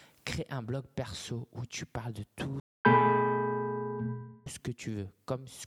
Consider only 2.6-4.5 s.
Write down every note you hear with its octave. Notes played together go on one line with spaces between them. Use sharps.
B2 A3 G#4 B5 G6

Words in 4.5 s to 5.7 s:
ce que tu veux, comme ce